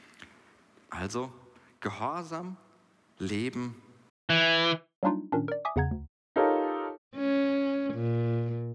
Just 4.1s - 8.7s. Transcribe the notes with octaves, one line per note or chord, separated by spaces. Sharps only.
E3
F#3 G3 A#3 D4 D#4 F4
A#2 D#3 C#4 D4
A#4 D5
E5 G#5 D6 D#6
E2 C#3 F#5 A#5 G#6
D2
D#4 F4 G4 A4 A#4 C#5
C#4
A#2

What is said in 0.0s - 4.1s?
Also Gehorsam, Leben